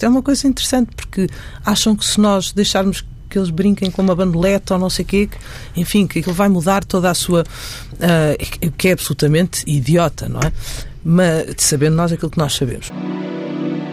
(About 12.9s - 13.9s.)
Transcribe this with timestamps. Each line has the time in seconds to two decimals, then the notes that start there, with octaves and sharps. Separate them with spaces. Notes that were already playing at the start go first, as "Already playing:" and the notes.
Already playing: D#3 F#3 B3 D4 E4
13.47 E4